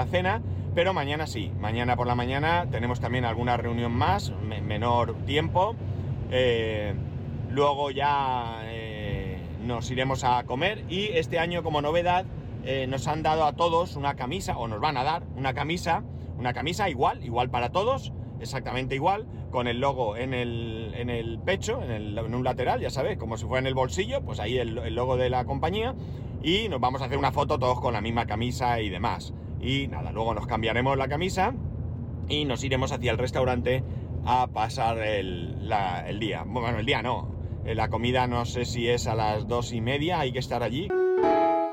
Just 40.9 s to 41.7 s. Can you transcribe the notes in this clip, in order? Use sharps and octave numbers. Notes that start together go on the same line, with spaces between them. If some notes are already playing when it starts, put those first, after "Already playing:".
Already playing: F#4
A4
E4 G#4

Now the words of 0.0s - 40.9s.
la cena. Pero mañana sí, mañana por la mañana tenemos también alguna reunión más, menor tiempo. luego ya nos iremos a comer y este año como novedad eh, nos han dado a todos una camisa, o nos van a dar una camisa, una camisa igual, igual para todos, exactamente igual, con el logo en el, en el pecho, en, un lateral, ya sabes, como si fuera en el bolsillo, pues ahí el, el, logo de la compañía, y nos vamos a hacer una foto todos con la misma camisa y demás. Y nada, luego nos cambiaremos la camisa y nos iremos hacia el restaurante a pasar el, el día. Bueno, el día no, la comida no sé si es a las dos y media, hay que estar allí,